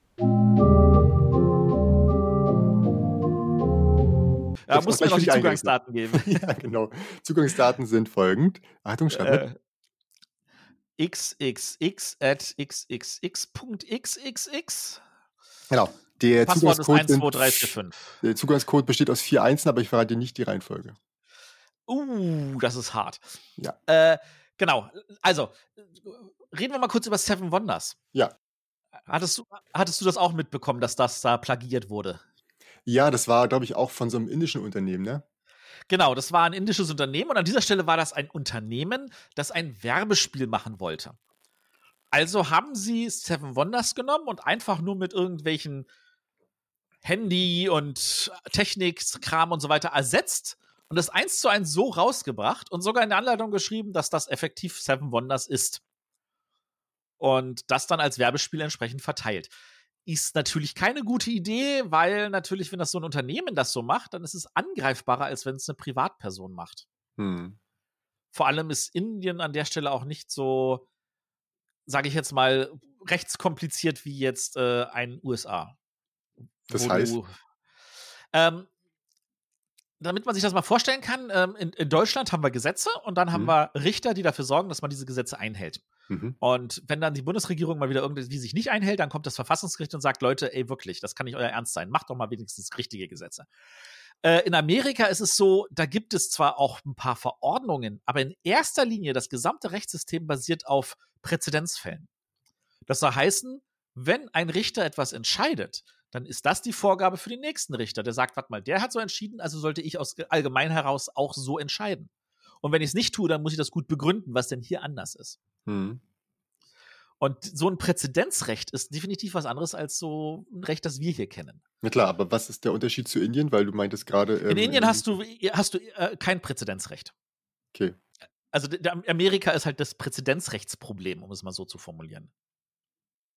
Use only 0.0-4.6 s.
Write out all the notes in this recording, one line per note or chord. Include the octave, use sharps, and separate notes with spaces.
A#2 G#3 C4
D#2 C#3 G3 C4 G4
F2 C3 D#3
C#3 F3 C4 F4
D#2 C#3 G3
C#3 G3 C4 G4
A#2 F3 G#3
G2 D#3 A#3
D#3 A#3 F4
D#2 C#3 F3 C4
F2 C3 F3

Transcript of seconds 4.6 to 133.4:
Da muss mir noch die Zugangsdaten geben. ja, genau. Zugangsdaten sind folgend. Achtung, schreib äh, xxx at xxx.xxx Genau. Der Passwort Zugangscode, ist 12345. Der Zugangscode besteht aus vier Einsen, aber ich verrate dir nicht die Reihenfolge. Uh, das ist hart. Ja. Äh, genau. Also, reden wir mal kurz über Seven Wonders. Ja. Hattest du, hattest du das auch mitbekommen, dass das da plagiert wurde? Ja, das war, glaube ich, auch von so einem indischen Unternehmen, ne? Genau, das war ein indisches Unternehmen und an dieser Stelle war das ein Unternehmen, das ein Werbespiel machen wollte. Also haben sie Seven Wonders genommen und einfach nur mit irgendwelchen Handy und Technikkram und so weiter ersetzt und das eins zu eins so rausgebracht und sogar in der Anleitung geschrieben, dass das effektiv Seven Wonders ist. Und das dann als Werbespiel entsprechend verteilt. Ist natürlich keine gute Idee, weil natürlich, wenn das so ein Unternehmen das so macht, dann ist es angreifbarer, als wenn es eine Privatperson macht. Hm. Vor allem ist Indien an der Stelle auch nicht so sage ich jetzt mal, rechtskompliziert wie jetzt äh, ein USA. Das heißt? Du, ähm, damit man sich das mal vorstellen kann, ähm, in, in, Deutschland haben wir Gesetze und dann haben mhm. wir Richter, die dafür sorgen, dass man diese Gesetze einhält. Mhm. Und wenn dann die Bundesregierung mal wieder irgendwie sich nicht einhält, dann kommt das Verfassungsgericht und sagt, Leute, ey, wirklich, das kann nicht euer Ernst sein. Macht doch mal wenigstens richtige Gesetze. Äh, in Amerika ist es so, da gibt es zwar auch ein paar Verordnungen, aber in erster Linie das gesamte Rechtssystem basiert auf Präzedenzfällen. Das soll heißen, wenn ein Richter etwas entscheidet, dann ist das die Vorgabe für den nächsten Richter. Der sagt, warte mal, der hat so entschieden, also sollte ich aus allgemein heraus auch so entscheiden. Und wenn ich es nicht tue, dann muss ich das gut begründen, was denn hier anders ist. Hm. Und so ein Präzedenzrecht ist definitiv was anderes als so ein Recht, das wir hier kennen. Ja klar, aber was ist der Unterschied zu Indien? Weil du meintest gerade. Ähm, in Indien hast du, hast du äh, kein Präzedenzrecht. Okay. Also Amerika ist halt das Präzedenzrechtsproblem, um es mal so zu formulieren.